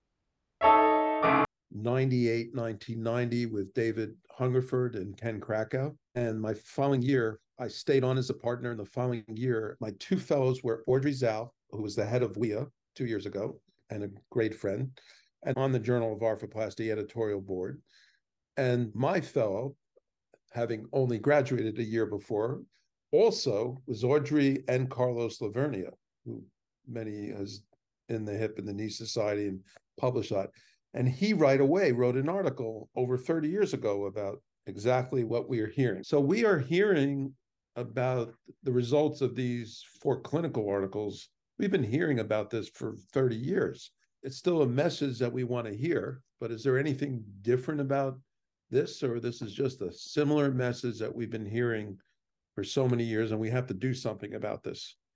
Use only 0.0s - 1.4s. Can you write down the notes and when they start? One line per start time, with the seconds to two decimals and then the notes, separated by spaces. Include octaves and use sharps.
0.61 D#4 A4 C#5 E5
1.23 C2 C#3 A3 D#4 D6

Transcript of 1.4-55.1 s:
98, 1990 with David Hungerford and Ken Krackow. And my following year, I stayed on as a partner. In the following year, my two fellows were Audrey Tsao, who was the head of WIA two years ago and a great friend, and on the Journal of Arthroplasty editorial board. And my fellow, having only graduated a year before, also was Audrey and Carlos Lavernia, who many has in the hip and the knee society and published that. And he right away wrote an article over 30 years ago about exactly what we are hearing. So we are hearing about the results of these four clinical articles. We've been hearing about this for 30 years. It's still a message that we want to hear, but is there anything different about this, or this is just a similar message that we've been hearing for so many years and we have to do something about this?